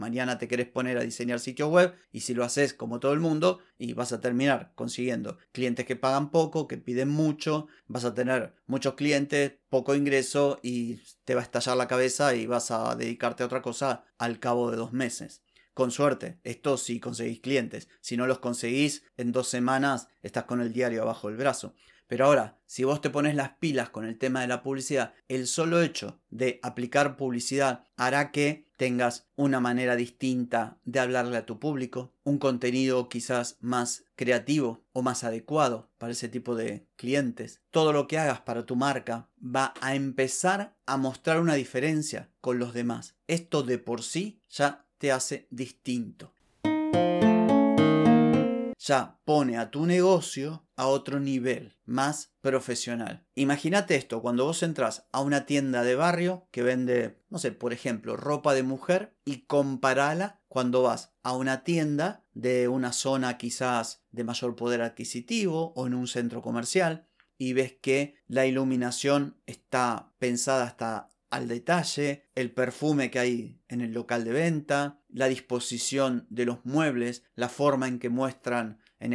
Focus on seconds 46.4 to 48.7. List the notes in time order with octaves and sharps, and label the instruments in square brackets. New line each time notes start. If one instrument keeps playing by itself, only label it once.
[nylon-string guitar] D#4
F3
A3
C#4
D#3
A#3
C4